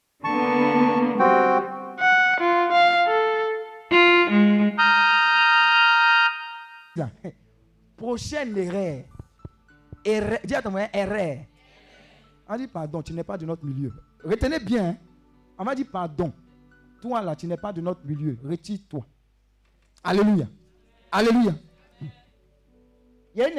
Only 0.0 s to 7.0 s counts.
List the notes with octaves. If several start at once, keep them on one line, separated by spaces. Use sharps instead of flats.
D3 A#3 B3 A5 C#6
G3 C4 F#4 G5
F#5
F4
F5
A4
F4
G#3
A#5 D#6 F6 G6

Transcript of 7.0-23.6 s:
là. Prochaine erreur. Erreur. Dis à ton voisin, erreur. On dit pardon, tu n'es pas de notre milieu. Retenez bien. hein. On va dire pardon. Toi là, tu n'es pas de notre milieu. Retire-toi. Alléluia. Alléluia. Il y a une